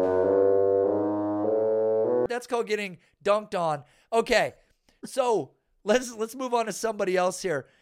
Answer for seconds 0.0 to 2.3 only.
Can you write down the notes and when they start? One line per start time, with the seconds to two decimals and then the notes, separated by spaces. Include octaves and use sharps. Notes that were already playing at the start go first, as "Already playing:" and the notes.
Already playing: F#2
0.24 G2
0.84 G#2
1.44 A2
2.05 B2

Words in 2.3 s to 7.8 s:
That's called getting dunked on. Okay. So let's let's move on to somebody else here.